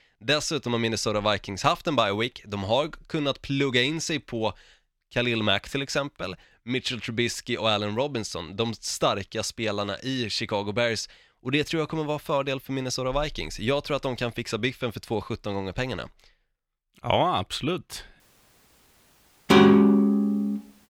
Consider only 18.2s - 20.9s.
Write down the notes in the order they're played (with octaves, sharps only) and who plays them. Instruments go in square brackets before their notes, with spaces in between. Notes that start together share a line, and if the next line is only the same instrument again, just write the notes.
[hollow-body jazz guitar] G#3 C#4 F#4 G4 F#5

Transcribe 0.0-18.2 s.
Dessutom har Minnesota Vikings haft en bye week, de har kunnat plugga in sig på Khalil Mack till exempel, Mitchell Trubisky och Allen Robinson, de starka spelarna i Chicago Bears. Och det tror jag kommer vara fördel för Minnesota Vikings. Jag tror att de kan fixa biffen för 2,17 gånger pengarna. Ja, absolut.